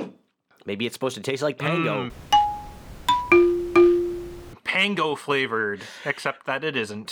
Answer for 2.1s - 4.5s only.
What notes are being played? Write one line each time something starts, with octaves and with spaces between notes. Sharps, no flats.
G#5
B5
F4
F4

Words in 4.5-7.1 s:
Mm, pango flavored, except that it isn't.